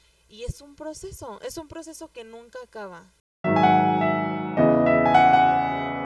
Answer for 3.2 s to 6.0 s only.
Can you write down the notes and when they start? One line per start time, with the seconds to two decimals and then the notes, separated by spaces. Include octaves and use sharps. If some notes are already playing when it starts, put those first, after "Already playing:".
3.44 G#2 D#3 F#3 E5
3.56 G#5
3.63 F#5
4.01 E5
4.57 E2 C#3 E3 D#5
4.86 E5
5.05 G#5
5.14 F#5
5.33 F#5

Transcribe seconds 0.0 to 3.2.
Y es un proceso, es un proceso que nunca acaba.